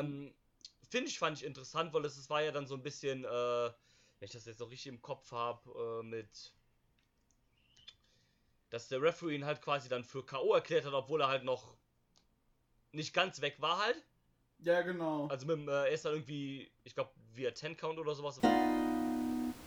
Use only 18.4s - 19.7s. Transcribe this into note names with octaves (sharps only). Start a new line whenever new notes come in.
B3 D#4 F4 D5 F5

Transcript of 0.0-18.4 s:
Ähm, Finish fand ich interessant, weil es, es war ja dann so ein bisschen, äh, wenn ich das jetzt noch richtig im Kopf habe, äh, mit. Dass der Referee ihn halt quasi dann für K.O. erklärt hat, obwohl er halt noch nicht ganz weg war halt. Ja, genau. Also mit dem, äh, er ist dann irgendwie, ich glaube, via 10 Count oder sowas